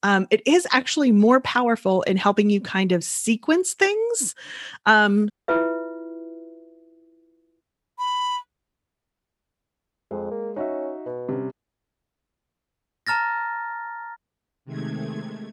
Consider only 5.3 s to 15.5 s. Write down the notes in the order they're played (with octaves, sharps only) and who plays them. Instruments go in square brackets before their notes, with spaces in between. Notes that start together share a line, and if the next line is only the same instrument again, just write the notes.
[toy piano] E4 F4 B4 E5
[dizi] B5
[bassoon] F2 [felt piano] G#3
[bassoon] A#3
[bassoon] C#4 [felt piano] D#4 F#4 E5
[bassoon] B2
[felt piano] C3 G3 C#4
[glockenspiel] A5 A#5 F6 A6 A#6
[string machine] C3 D#3 G#3 A3 G#6